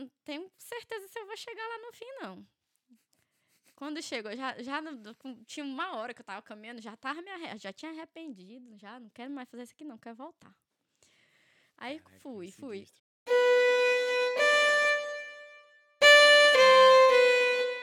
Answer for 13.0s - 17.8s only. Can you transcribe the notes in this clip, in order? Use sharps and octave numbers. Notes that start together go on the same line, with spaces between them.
B4
D5
D5
C5
B4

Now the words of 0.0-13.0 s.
não tenho certeza se eu vou chegar lá no fim, não. Quando chegou, já, já tinha uma hora que eu tava caminhando, já, tava me arre- já tinha arrependido, já não quero mais fazer isso aqui, não, quero voltar. Aí Caraca, fui, fui.